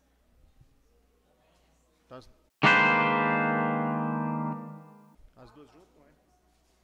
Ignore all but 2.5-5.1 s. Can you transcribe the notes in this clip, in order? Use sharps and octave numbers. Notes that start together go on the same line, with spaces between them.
D#3 G#3 A#3 D4 B4 C5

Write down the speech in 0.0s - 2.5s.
Tá as,